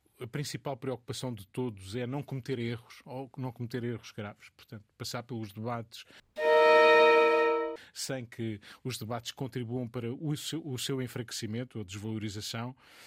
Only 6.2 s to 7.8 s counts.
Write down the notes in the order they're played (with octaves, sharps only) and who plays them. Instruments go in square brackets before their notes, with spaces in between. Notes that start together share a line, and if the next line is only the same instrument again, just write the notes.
[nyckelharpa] E4 A#4 [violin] D#5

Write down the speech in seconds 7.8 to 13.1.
sem que os debates contribuam para o seu, o seu enfraquecimento ou desvalorização.